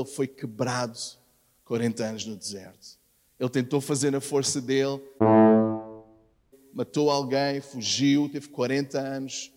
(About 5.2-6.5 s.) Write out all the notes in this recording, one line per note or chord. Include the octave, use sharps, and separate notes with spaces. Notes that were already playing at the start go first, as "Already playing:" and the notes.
Already playing: A2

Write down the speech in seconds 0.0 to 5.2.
foi quebrado 40 anos no deserto. Ele tentou fazer na força dele,